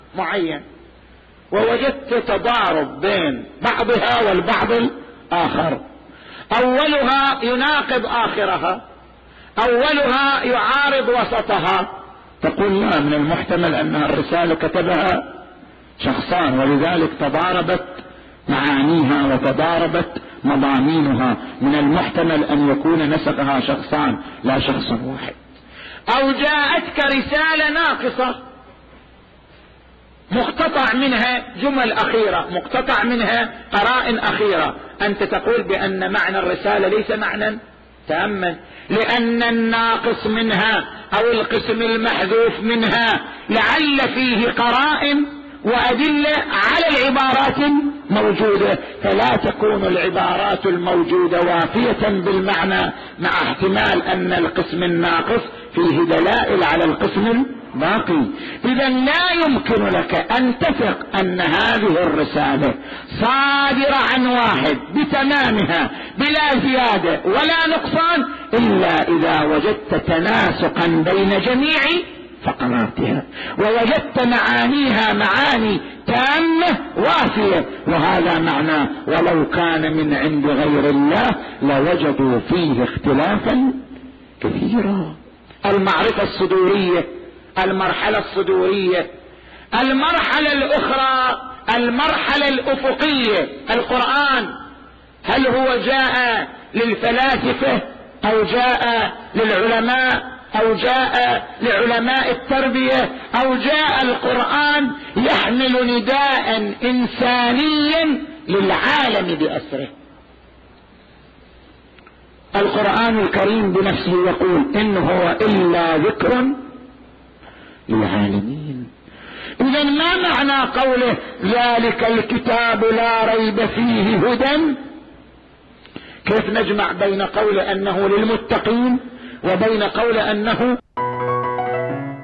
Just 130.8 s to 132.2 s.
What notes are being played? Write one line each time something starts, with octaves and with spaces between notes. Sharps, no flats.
B2 B5
B5
B2
C#6
B2 B5
F#5
B2
E5
C#3